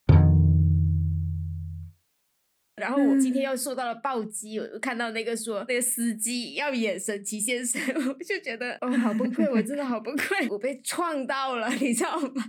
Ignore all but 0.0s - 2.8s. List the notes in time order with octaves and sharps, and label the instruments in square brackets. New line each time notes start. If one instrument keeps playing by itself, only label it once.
[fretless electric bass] F2 B2 D3 D#3